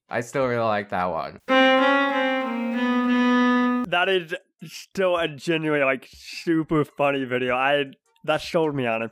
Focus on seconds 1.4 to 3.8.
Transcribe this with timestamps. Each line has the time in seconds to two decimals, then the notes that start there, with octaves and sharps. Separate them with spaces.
1.49 C4
1.80 C#4
2.12 C4
2.44 A#3
2.75 B3
3.07 B3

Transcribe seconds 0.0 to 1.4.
I still really like that one.